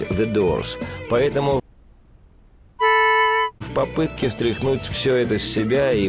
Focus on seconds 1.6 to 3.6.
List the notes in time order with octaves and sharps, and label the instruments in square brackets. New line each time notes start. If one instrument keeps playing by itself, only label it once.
[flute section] A4 B5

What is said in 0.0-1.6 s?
The Doors. Поэтому